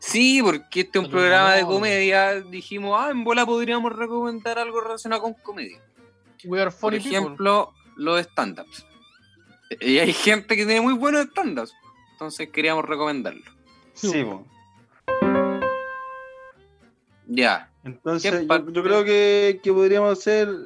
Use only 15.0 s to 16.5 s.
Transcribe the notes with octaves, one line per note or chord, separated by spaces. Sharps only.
C5
G3 C4
C#5
C5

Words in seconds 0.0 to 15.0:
Sí, porque este es un programa de comedia. Dijimos, ah, en bola podríamos recomendar algo relacionado con comedia. We are Por people. ejemplo, los stand-ups. Y hay gente que tiene muy buenos stand-ups. Entonces queríamos recomendarlo. Sí.